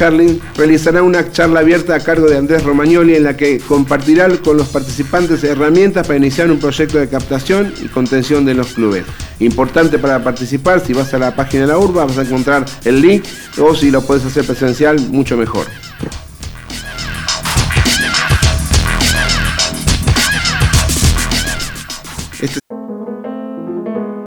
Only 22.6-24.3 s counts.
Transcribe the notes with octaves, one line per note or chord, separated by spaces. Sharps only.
A3 C4
G#3 B3
A3
G#3 B3
A3 C4
E3
F3
G#3
A3
G#3 B3